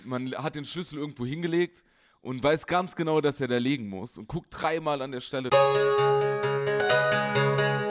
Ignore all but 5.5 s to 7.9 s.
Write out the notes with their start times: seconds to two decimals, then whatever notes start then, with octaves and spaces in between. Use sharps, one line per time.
5.52 C#3 G#4 C#5
5.75 G#3
5.98 C#3
6.21 G#3
6.43 C#3
6.67 G#3
6.80 F#5
6.89 C#3 B4 D#5
7.12 G#3
7.35 C#3
7.58 G#3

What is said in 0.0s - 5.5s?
Man hat den Schlüssel irgendwo hingelegt und weiß ganz genau, dass er da liegen muss und guckt dreimal an der Stelle